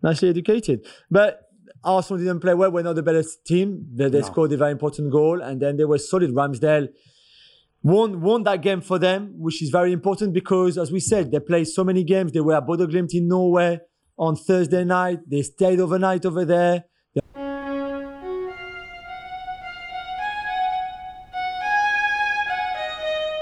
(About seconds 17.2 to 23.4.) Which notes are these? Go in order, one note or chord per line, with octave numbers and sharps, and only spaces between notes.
C#4
C#4
F#4
F5
F#5
F5
F#5
G#5
F#5
F#5
G#5
F#5
D#5
D#5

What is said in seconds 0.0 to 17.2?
nicely educated. But Arsenal didn't play well. We're not the better team. They, they No. scored a very important goal, and then they were solid. Ramsdale won won that game for them, which is very important because, as we said, they played so many games. They were at Bodo Glimt in Norway on Thursday night. They stayed overnight over there. They